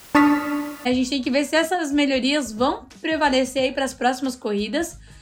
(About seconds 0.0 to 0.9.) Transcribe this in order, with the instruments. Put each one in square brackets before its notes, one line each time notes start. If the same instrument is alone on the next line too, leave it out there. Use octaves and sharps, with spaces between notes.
[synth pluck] D4 A5 C#6 D#6 F6 B6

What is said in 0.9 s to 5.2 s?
A gente tem que ver se essas melhorias vão prevalecer aí para as próximas corridas.